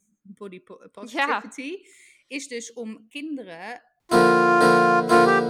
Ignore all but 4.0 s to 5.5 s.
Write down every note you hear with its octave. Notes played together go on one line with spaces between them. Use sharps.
D3 F3 A#3 E4 F4
D3 F3 A#3 E4
D3 F3 A#3 E4 F4
G4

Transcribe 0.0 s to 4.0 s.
body po- positivity, is dus om kinderen